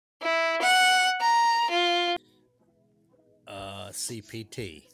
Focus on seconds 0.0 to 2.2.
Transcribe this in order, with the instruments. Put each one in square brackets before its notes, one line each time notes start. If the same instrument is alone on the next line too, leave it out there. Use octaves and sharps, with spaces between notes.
[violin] E4
F#5
A#5
F4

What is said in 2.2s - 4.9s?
Uh, CPT.